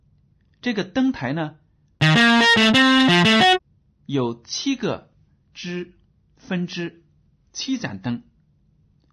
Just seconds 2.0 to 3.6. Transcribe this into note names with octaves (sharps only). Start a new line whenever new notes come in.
D#3
A#3
A#4
A3
C4
F3
A3
F#4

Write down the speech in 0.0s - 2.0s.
这个灯台呢，